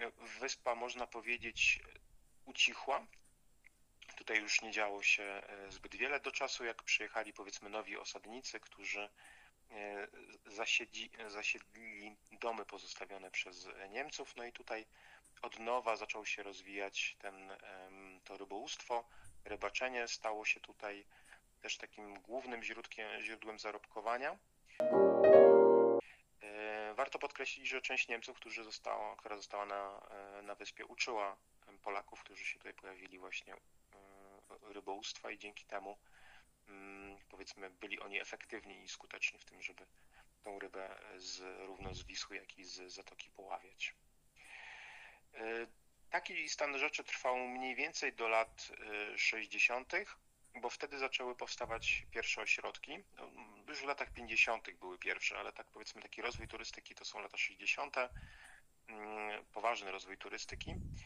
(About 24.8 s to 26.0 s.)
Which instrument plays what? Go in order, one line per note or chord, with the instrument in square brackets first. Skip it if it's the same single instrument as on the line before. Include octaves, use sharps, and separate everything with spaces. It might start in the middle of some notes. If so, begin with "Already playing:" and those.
Already playing: [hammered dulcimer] A#3 D#4 A#4 [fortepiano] D#5
[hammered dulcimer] A#2 G3 C#4 G4
[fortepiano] D#5
[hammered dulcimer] D#3 A#3 F4 [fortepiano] C#5